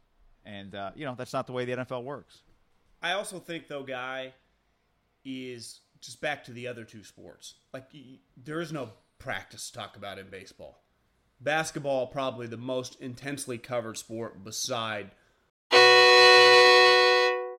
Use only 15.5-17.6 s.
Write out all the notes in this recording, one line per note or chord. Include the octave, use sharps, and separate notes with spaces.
F#4 B4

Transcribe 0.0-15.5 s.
and uh, you know, that's not the way the NFL works. I also think though, guy is just back to the other two sports. Like there is no practice to talk about in baseball. Basketball probably the most intensely covered sport beside